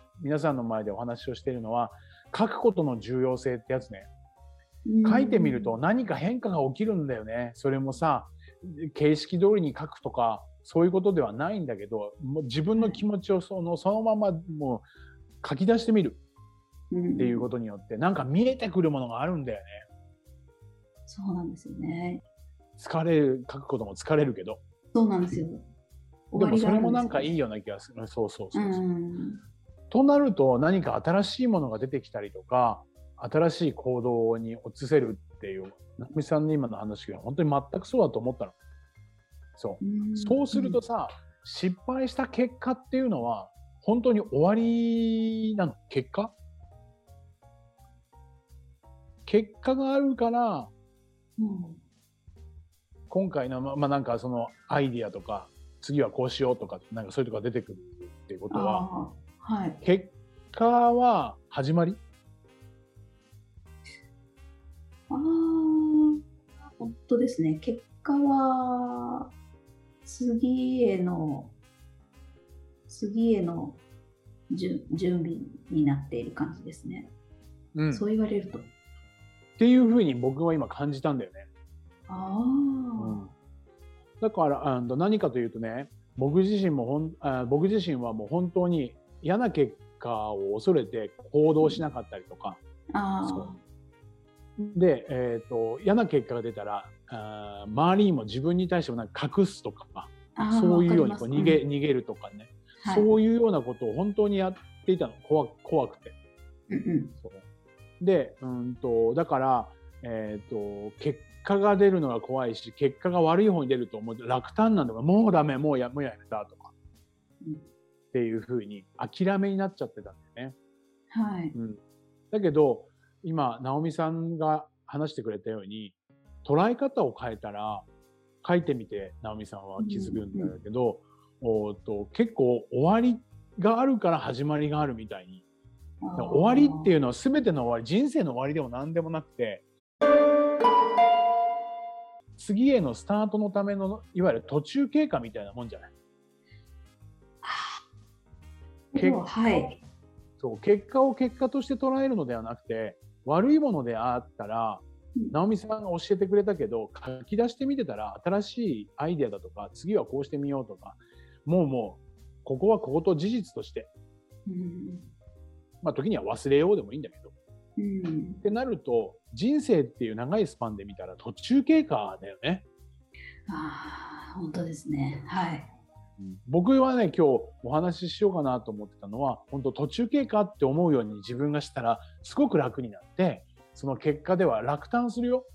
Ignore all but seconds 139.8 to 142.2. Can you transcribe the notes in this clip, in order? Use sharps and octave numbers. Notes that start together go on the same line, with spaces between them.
C#4 D4 C5 D5
A#4 B5
F5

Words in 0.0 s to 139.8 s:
皆さんの前でお話をしているのは、書くことの重要性ってやつね。書いてみると何か変化が起きるんだよね。それもさ、形式通りに書くとか、そういうことではないんだけど、もう自分の気持ちをそのそのままもう書き出してみるうん、っていうことによって、なんか見えてくるものがあるんだよね。そうなんですよね。疲れる、書くことも疲れるけど。そうなんですよ。でもそれもなんかいいよ。ような気がする。そうそうそう。となると何か新しいものが出てきたりとか、新しい行動に移せるっていう、なみさんの今の話が本当に全くそうだと思ったの。そう。うんそうすると、さ、失敗した結果っていうのは、本当に終わりなの？結果？結果があるから、うん今回の、ままあ、なんかそのアイディアとか、次はこうしようとか、なんかそういうとこが出てくるっていうことは、はい。結果は始まり？ああ、本当ですね。結果は、次への、次への準準備になっている感じですね。うん。っそう言われると。ていうふうに僕は今感じたんだよね。ああ、うん。だから、あの何かというとね、僕自身もほんあ、僕自身はもう本当に嫌な結果を恐れて行動しなかったりとか、あで、えっ、と、嫌な結果が出たら、あー周りにも自分に対してもなんか隠すとか、ああそういうようにこう逃げ、逃げるとかね、はい。そういうようなことを本当にやっていたの。怖怖くて。うんうん。そう。で、うんと、だから、えっ、と、結果が出るのが怖いし、結果が悪い方に出ると思うと楽単なんだから、もうダメ、もうや、もうやめたとか、うんっていうふうに諦めになっちゃってたんだよね。はい。うん。だけど、今、直美さんが話してくれたように、捉え方を変えたら、書いてみて、直美さんは気づくんだけど、おーっと結構終わりがあるから始まりがあるみたいに、終わりっていうのは全ての終わり、人生の終わりでも何でもなくて、